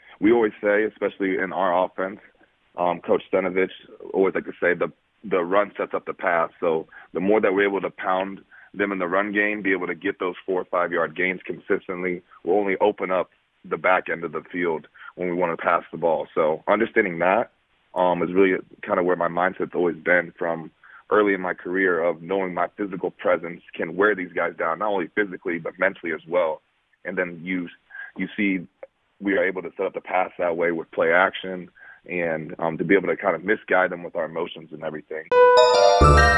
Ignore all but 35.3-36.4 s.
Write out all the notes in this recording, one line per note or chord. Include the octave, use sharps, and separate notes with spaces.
B4
D#5 A5
D5 F5
D2 D6 E6
F5 G6 A#6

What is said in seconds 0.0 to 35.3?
we always say, especially in our offense, um, Coach Stenavich always like to say the the run sets up the pass. So the more that we're able to pound them in the run game, be able to get those four or five yard gains consistently, will only open up the back end of the field when we want to pass the ball. So understanding that um, is really kind of where my mindset's always been from early in my career of knowing my physical presence can wear these guys down, not only physically but mentally as well. And then you you see we are able to set up the pass that way with play action and um, to be able to kind of misguide them with our emotions and everything